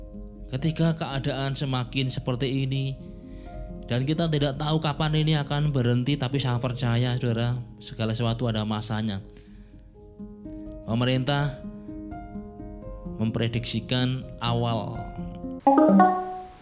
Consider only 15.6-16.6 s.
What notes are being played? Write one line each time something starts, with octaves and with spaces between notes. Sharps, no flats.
C#4
D#4
G3
F#4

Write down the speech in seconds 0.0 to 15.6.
Ketika keadaan semakin seperti ini dan kita tidak tahu kapan ini akan berhenti tapi saya percaya Saudara, segala sesuatu ada masanya. Pemerintah memprediksikan awal